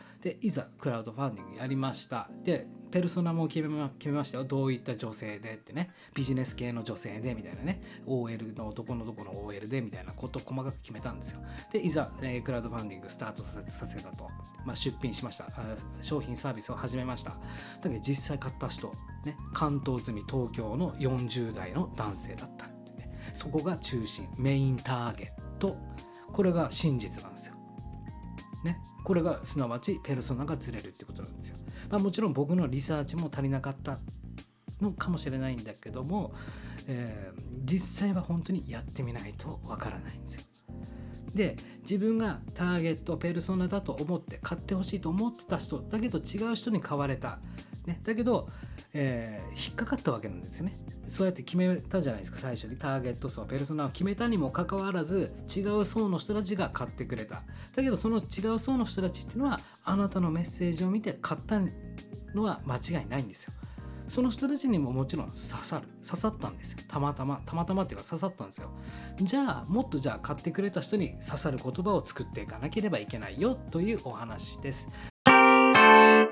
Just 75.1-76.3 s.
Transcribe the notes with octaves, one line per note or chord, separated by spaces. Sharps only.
C4 G4 A#4
A3 D4 F#4 A4 C5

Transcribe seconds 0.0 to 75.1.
でいざクラウドファンディングやりました。でペルソナも決めま決めましたよ。どういった女性でってね。ビジネス系の女性でみたいなね。OL の男のどこの OL でみたいな。ことを細かく決めたんですよ。でいざ、えー、クラウドファンディングスタートさせさせたと、まあ、出品しました。商品サービスを始めました。だけど実際買った人、ね、関東済み東京の40代の男性だったってね。そこが中心メインターゲット。これが真実なんですよ。ね、これがすなわちペルソナがずれるってことなんですよ。まあ、もちろん僕のリサーチも足りなかったのかもしれないんだけども、えー、実際は本当にやってみないとわからないんですよ。で自分がターゲットペルソナだと思って買ってほしいと思ってた人だけど違う人に買われた、ね、だけどえー、引っかかったわけなんですね。そうやって決めたじゃないですか最初に。ターゲット層ペルソナを決めたにもかかわらず違う層の人たちが買ってくれた。だけどその違う層の人たちっていうのはあなたのメッセージを見て買ったのは間違いないんですよ。その人たちにももちろん刺さる。刺さったんですよ。たまたま。たまたまっていうか刺さったんですよ。じゃあもっとじゃあ買ってくれた人に刺さる言葉を作っていかなければいけないよというお話です。